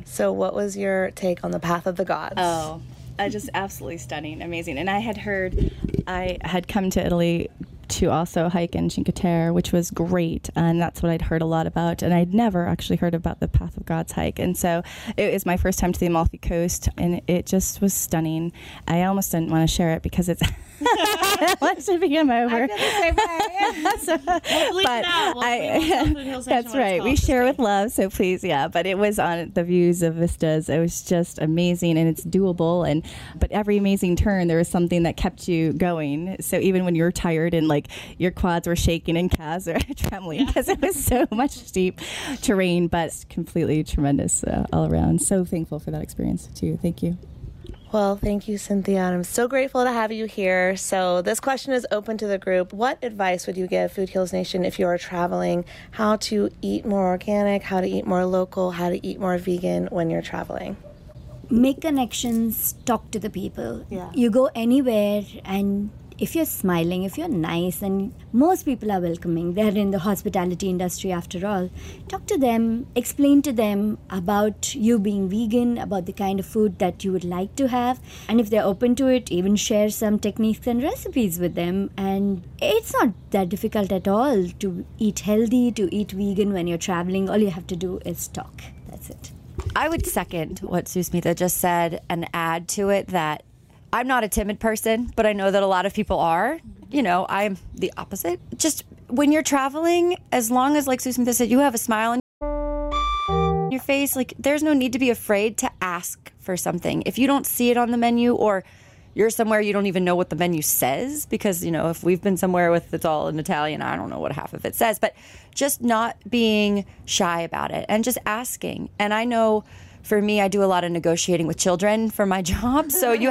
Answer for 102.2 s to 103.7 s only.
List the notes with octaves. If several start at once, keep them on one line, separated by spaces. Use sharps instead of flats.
E1 D4
G#1 D6
D2 E3 G4 A#4